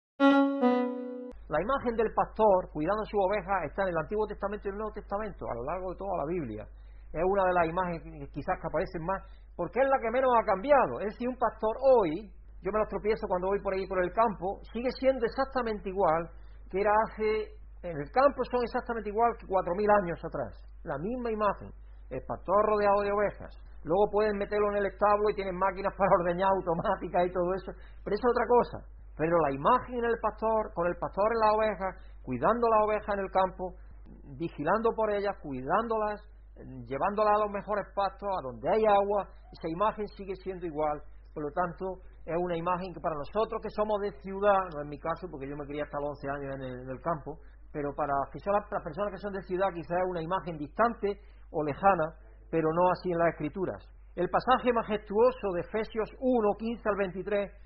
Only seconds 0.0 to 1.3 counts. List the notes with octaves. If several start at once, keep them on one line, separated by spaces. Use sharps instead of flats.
C#4
B3